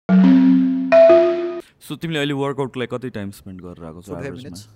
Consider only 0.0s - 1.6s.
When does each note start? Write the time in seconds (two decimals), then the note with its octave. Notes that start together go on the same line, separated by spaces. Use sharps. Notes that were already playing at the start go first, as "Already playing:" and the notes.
0.09 F#3
0.24 C4
0.92 E5
1.09 F4